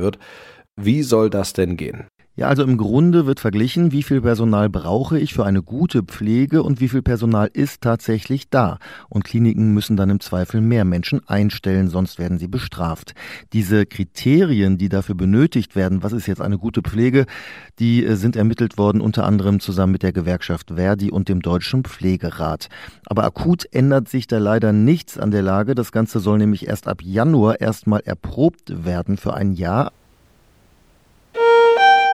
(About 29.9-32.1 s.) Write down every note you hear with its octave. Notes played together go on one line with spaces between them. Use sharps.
A#4
G5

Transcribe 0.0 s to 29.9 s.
wird. Wie soll das denn gehen? Ja, also im Grunde wird verglichen, wie viel Personal brauche ich für eine gute Pflege und wie viel Personal ist tatsächlich da. Und Kliniken müssen dann im Zweifel mehr Menschen einstellen, sonst werden sie bestraft. Diese Kriterien, die dafür benötigt werden, was ist jetzt eine gute Pflege, die äh, sind ermittelt worden unter anderem zusammen mit der Gewerkschaft Verdi und dem Deutschen Pflegerat. Aber akut ändert sich da leider nichts an der Lage. Das Ganze soll nämlich erst ab Januar erstmal erprobt werden für ein Jahr